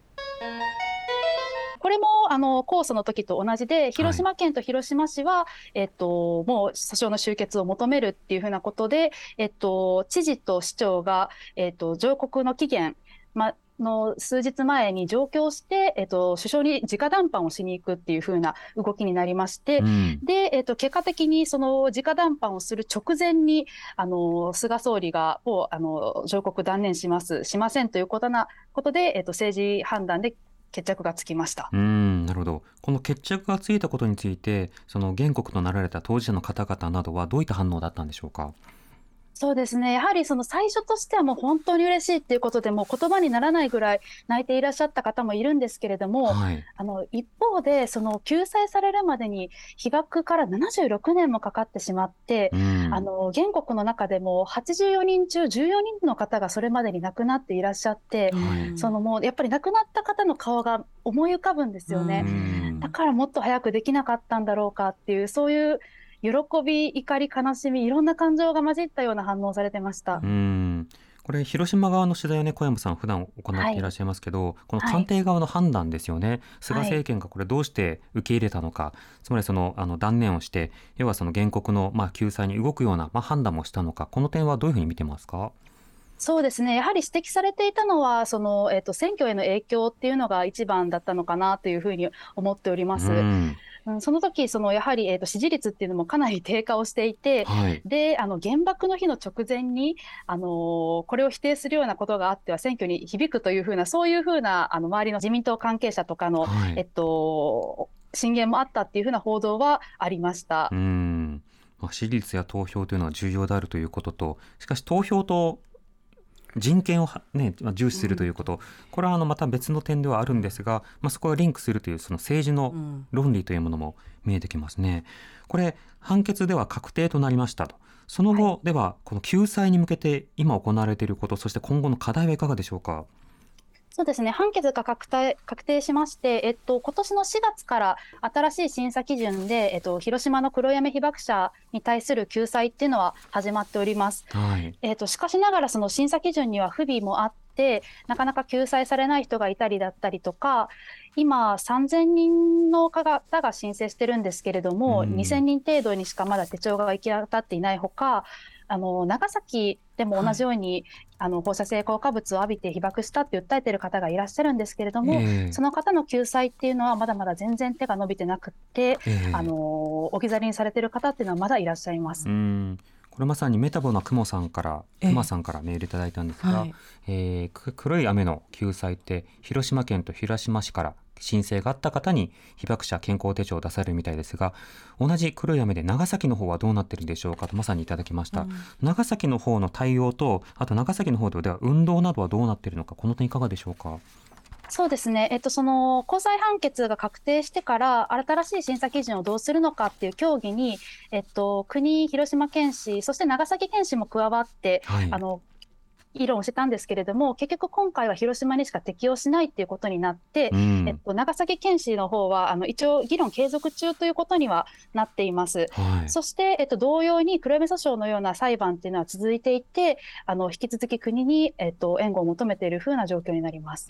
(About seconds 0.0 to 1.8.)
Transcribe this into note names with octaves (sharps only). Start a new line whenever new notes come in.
C#5
A#3
A#5
F#5
B4
E5
C5
A#5